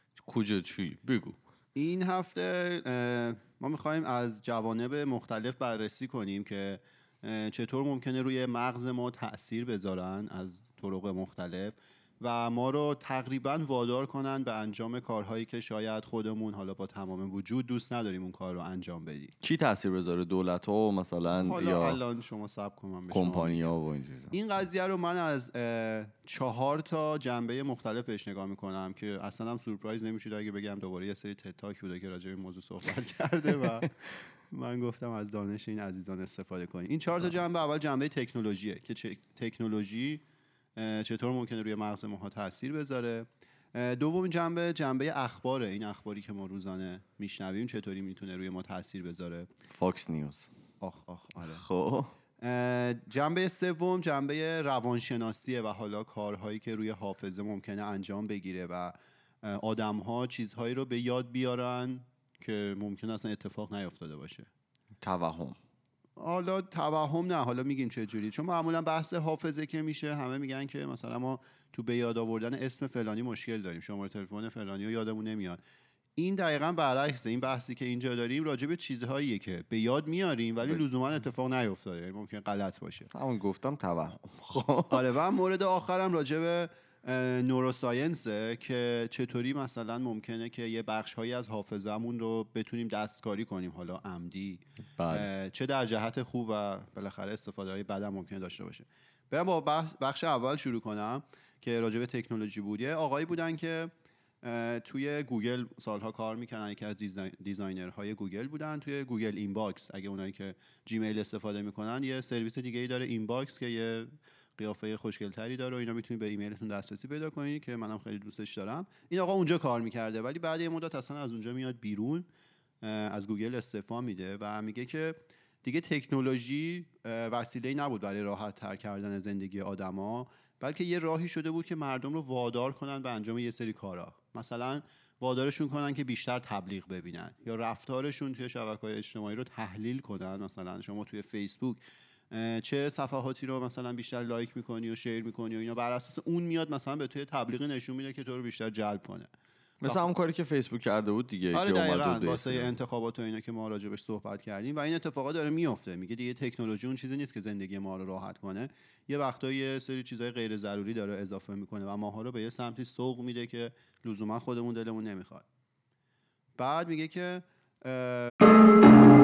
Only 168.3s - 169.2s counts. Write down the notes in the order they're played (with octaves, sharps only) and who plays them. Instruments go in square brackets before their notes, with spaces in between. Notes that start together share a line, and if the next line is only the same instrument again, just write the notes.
[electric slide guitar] A3 G#4 A4
G#2 C3 A3 D4 F4 G#4